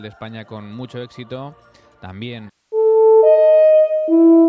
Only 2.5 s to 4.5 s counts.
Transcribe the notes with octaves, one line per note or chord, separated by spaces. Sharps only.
A4
D#5
E4